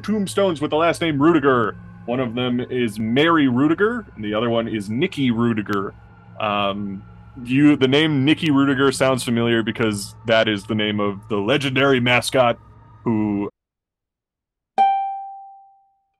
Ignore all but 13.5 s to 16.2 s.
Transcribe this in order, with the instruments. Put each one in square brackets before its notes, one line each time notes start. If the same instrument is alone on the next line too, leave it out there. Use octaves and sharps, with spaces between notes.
[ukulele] G5